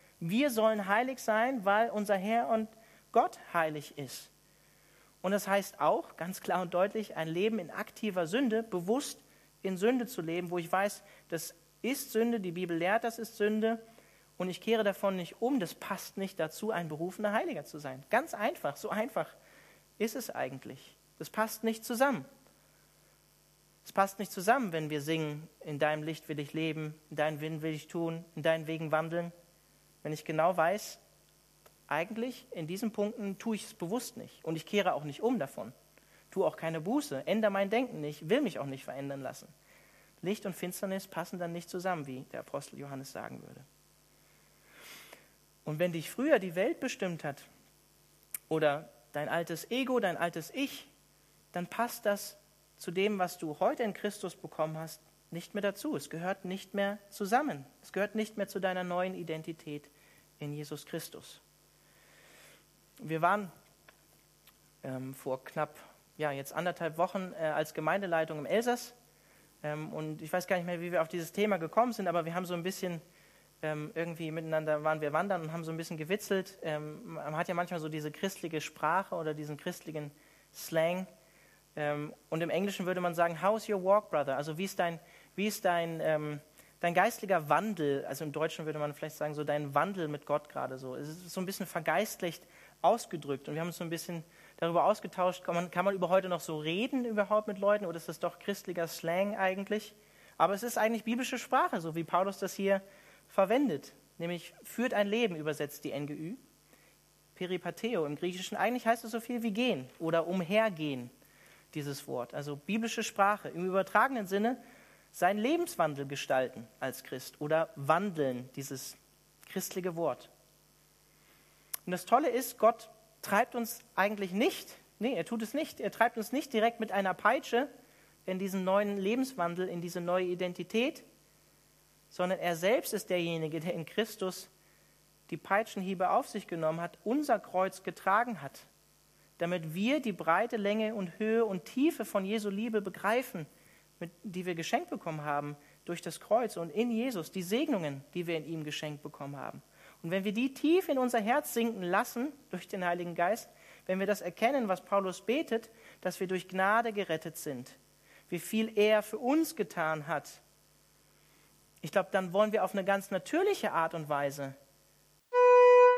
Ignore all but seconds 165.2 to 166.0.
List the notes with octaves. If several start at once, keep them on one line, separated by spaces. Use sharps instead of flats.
B4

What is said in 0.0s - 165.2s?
Wir sollen heilig sein, weil unser Herr und Gott heilig ist. Und das heißt auch, ganz klar und deutlich, ein Leben in aktiver Sünde, bewusst in Sünde zu leben, wo ich weiß, das ist Sünde, die Bibel lehrt, das ist Sünde, und ich kehre davon nicht um, das passt nicht dazu, ein berufener Heiliger zu sein. Ganz einfach, so einfach ist es eigentlich. Das passt nicht zusammen. Es passt nicht zusammen, wenn wir singen, in deinem Licht will ich leben, in deinen Willen will ich tun, in deinen Wegen wandeln. Wenn ich genau weiß, eigentlich in diesen Punkten tue ich es bewusst nicht und ich kehre auch nicht um davon. Tue auch keine Buße, ändere mein Denken nicht, will mich auch nicht verändern lassen. Licht und Finsternis passen dann nicht zusammen, wie der Apostel Johannes sagen würde. Und wenn dich früher die Welt bestimmt hat oder dein altes Ego, dein altes Ich, dann passt das zu dem, was du heute in Christus bekommen hast, nicht mehr dazu. Es gehört nicht mehr zusammen. Es gehört nicht mehr zu deiner neuen Identität in Jesus Christus. Wir waren ähm, vor knapp, ja, jetzt anderthalb Wochen äh, als Gemeindeleitung im Elsass. Ähm, und ich weiß gar nicht mehr, wie wir auf dieses Thema gekommen sind, aber wir haben so ein bisschen ähm, irgendwie miteinander waren wir wandern und haben so ein bisschen gewitzelt. Ähm, man hat ja manchmal so diese christliche Sprache oder diesen christlichen Slang. Ähm, und im Englischen würde man sagen, how's your walk, brother? Also wie ist dein, wie ist dein, ähm, dein geistlicher Wandel? Also im Deutschen würde man vielleicht sagen, so dein Wandel mit Gott gerade so. Es ist so ein bisschen vergeistlicht ausgedrückt. Und wir haben uns so ein bisschen darüber ausgetauscht, kann man, kann man über heute noch so reden überhaupt mit Leuten oder ist das doch christlicher Slang eigentlich? Aber es ist eigentlich biblische Sprache, so wie Paulus das hier verwendet, nämlich führt ein Leben, übersetzt die NGÜ. Peripateo im Griechischen, eigentlich heißt es so viel wie gehen oder umhergehen, dieses Wort. Also biblische Sprache, im übertragenen Sinne seinen Lebenswandel gestalten als Christ oder wandeln, dieses christliche Wort. Und das Tolle ist, Gott treibt uns eigentlich nicht, nee, er tut es nicht, er treibt uns nicht direkt mit einer Peitsche in diesen neuen Lebenswandel, in diese neue Identität, sondern er selbst ist derjenige, der in Christus die Peitschenhiebe auf sich genommen hat, unser Kreuz getragen hat, damit wir die breite Länge und Höhe und Tiefe von Jesu Liebe begreifen, mit, die wir geschenkt bekommen haben durch das Kreuz und in Jesus, die Segnungen, die wir in ihm geschenkt bekommen haben. Und wenn wir die tief in unser Herz sinken lassen durch den Heiligen Geist, wenn wir das erkennen, was Paulus betet, dass wir durch Gnade gerettet sind, wie viel er für uns getan hat, ich glaube, dann wollen wir auf eine ganz natürliche Art und Weise